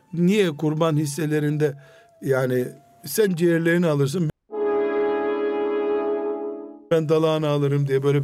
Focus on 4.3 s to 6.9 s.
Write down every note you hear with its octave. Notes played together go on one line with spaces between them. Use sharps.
A3 C#4 D4 E4 G#4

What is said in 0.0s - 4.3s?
Niye kurban hisselerinde yani sen ciğerlerini alırsın